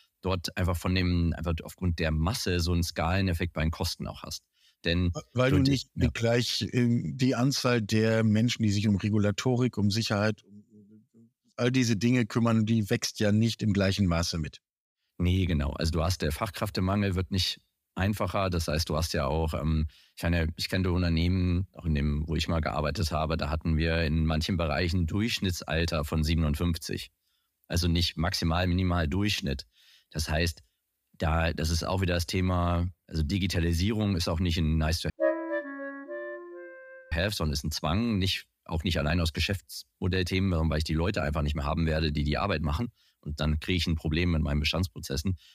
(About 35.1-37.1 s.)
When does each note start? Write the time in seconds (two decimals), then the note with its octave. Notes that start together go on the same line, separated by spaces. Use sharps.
35.19 E4 C#5 D#5
35.49 D5
35.63 C#4
35.78 C#5
36.07 F4 D5
36.51 C5